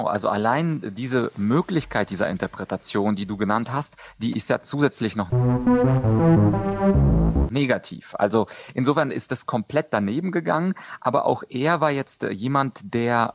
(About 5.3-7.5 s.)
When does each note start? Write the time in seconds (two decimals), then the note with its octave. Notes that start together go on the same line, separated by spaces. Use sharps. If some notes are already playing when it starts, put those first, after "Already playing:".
5.32 B2
5.67 B3
5.84 C3
6.04 A2
6.19 E3
6.36 G#2
6.53 G3
6.94 C#2
7.09 A1
7.35 C#2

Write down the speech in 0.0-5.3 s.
Also allein diese Möglichkeit dieser Interpretation, die du genannt hast, die ist ja zusätzlich noch